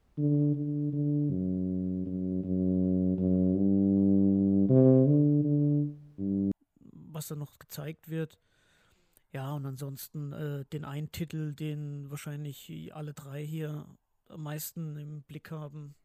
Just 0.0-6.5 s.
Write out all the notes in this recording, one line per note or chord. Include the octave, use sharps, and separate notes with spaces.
D3
D3
D3
F#2
F#2
F#2
F#2
G2
C3
D3
D3
G2